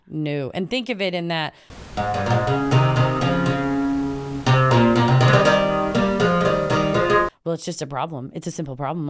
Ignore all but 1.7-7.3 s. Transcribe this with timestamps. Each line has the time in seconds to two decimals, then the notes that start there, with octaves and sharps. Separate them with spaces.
1.97 G#2
2.14 G2
2.26 A#2
2.30 G#2
2.47 C#3
2.71 C3 D#3
2.96 C3 D#3
3.21 C#3 F3
3.46 C#3
4.46 C3
4.71 A#2
4.96 A#2
5.08 C3
5.21 C3 D#3
5.28 G#3
5.33 D#3 G3
5.45 D#3 G3
5.95 G3 A#3
6.20 F3 G#3
6.41 G#3
6.45 D#3 G3
6.70 D#3 G3
6.94 F3 G#3
7.10 G#3